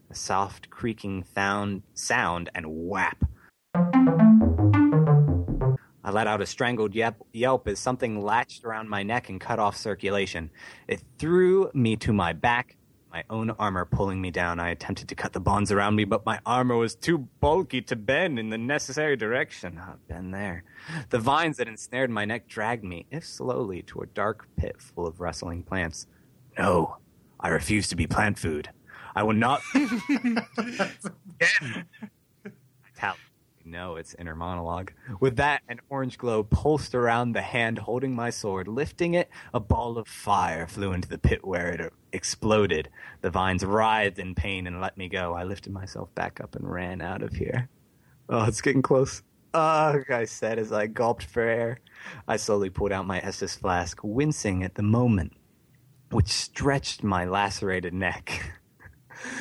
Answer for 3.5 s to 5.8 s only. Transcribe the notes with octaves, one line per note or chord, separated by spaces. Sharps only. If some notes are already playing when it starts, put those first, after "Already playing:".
F3
C4
E3
A3
E2
G#2
D4
D#3
D3
F2
D#1
C3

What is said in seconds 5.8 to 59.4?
I let out a strangled yelp as something latched around my neck and cut off circulation. It threw me to my back, my own armor pulling me down. I attempted to cut the bonds around me, but my armor was too bulky to bend in the necessary direction. I've been there. The vines that ensnared my neck dragged me, if slowly, to a dark pit full of rustling plants. No, I refuse to be plant food. I will not. Again. Tell. No, it's inner monologue. With that, an orange glow pulsed around the hand holding my sword. Lifting it, a ball of fire flew into the pit where it exploded. The vines writhed in pain and let me go. I lifted myself back up and ran out of here. Oh, it's getting close. Ugh, I said as I gulped for air. I slowly pulled out my Estus flask, wincing at the moment, which stretched my lacerated neck.